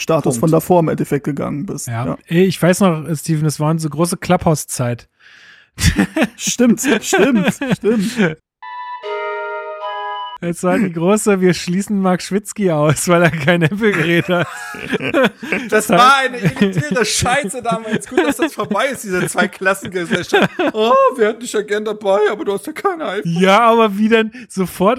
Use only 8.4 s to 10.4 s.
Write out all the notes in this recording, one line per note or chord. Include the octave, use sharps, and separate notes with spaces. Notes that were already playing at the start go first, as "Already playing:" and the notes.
A5 B5
G#4 A#4 D#5
G#4 B5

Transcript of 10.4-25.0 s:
Es war die große, wir schließen Mark Schwitzky aus, weil er kein Apple-Gerät hat. Das war eine elitäre Scheiße damals. Gut, dass das vorbei ist, diese zwei Klassengesellschaft. Oh, wir hätten dich ja gern dabei, aber du hast ja keine iPhone. Ja, aber wie dann sofort,